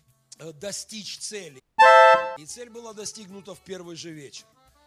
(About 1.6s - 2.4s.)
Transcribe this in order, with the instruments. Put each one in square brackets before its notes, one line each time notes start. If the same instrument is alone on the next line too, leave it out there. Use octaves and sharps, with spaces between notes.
[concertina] A5
C5
E5